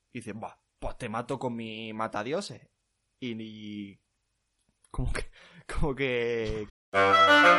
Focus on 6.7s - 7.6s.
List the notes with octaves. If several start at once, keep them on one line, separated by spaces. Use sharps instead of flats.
G2
E5
D4
F3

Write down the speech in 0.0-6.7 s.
Y dice, Buah, pues te mato con mi matadioses. Y ni... Como que... Como que...